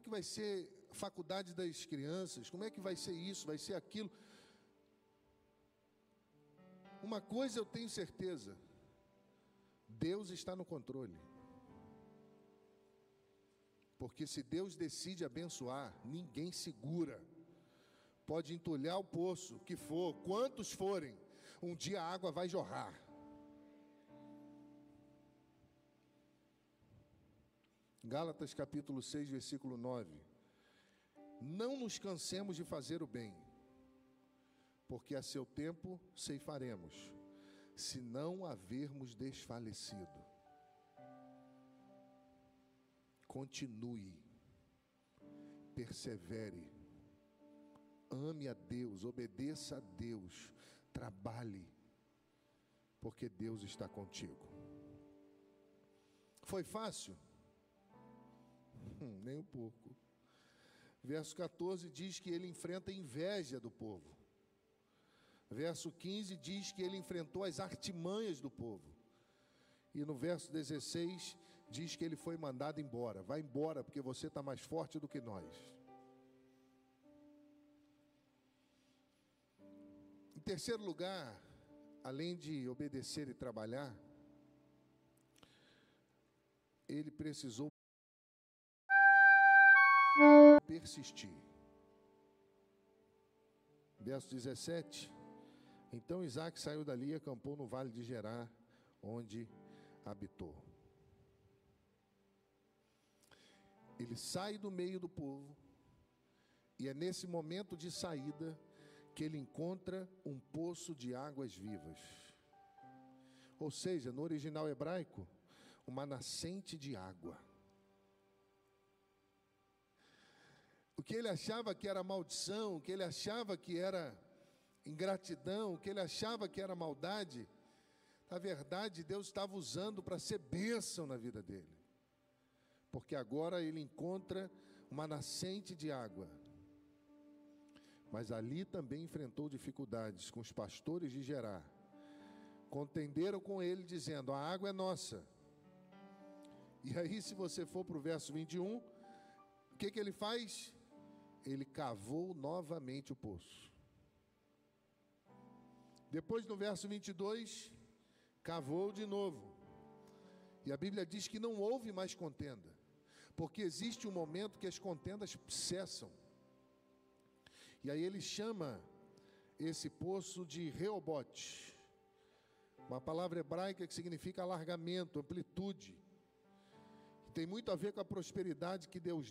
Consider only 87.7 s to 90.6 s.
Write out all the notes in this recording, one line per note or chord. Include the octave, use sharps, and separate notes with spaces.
G5
C#6
D4